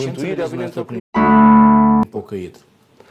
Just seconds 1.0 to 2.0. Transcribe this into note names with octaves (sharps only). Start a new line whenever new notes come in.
D2 B5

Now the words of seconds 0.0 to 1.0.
Mântuirea vine treptat.